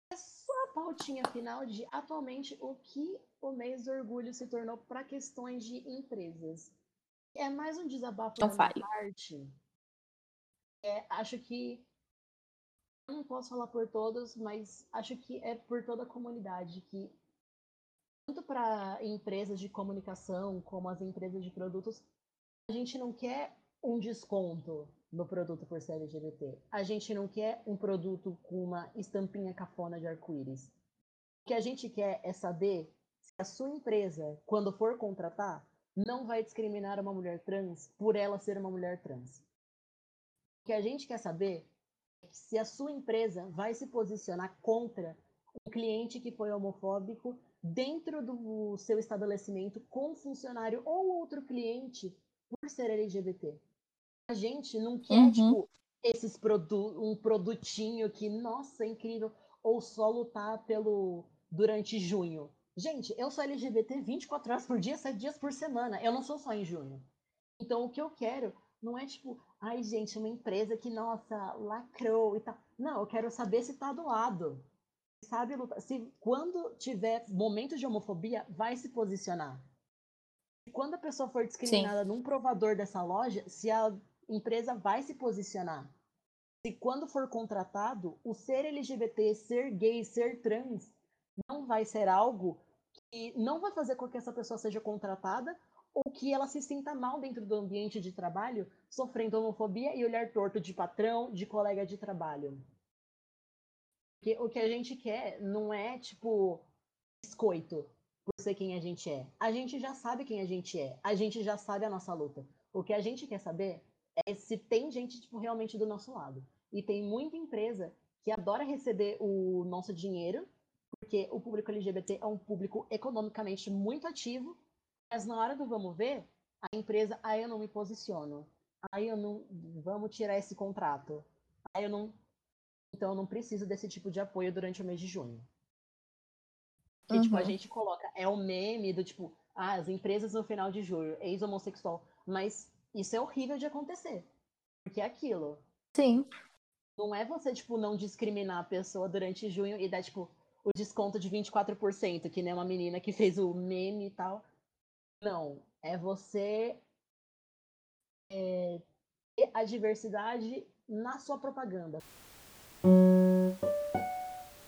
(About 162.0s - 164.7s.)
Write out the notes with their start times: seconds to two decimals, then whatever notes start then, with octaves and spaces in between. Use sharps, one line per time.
162.84 F#3
163.63 D5
163.94 F#5